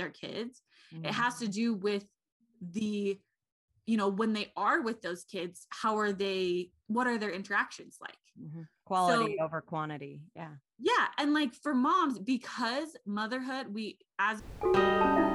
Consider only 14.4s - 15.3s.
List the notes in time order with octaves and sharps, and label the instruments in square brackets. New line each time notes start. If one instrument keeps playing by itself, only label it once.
[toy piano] F#4 A4 G#5
[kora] G3 D#5
[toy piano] C#4 A5
D#4 E4 E5